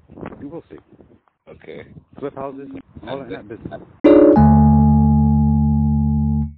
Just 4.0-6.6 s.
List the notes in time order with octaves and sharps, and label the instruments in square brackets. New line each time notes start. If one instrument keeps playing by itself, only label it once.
[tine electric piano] D4 D#4 F4 G#4 C#5 D5
D#2 D3 A3 G#5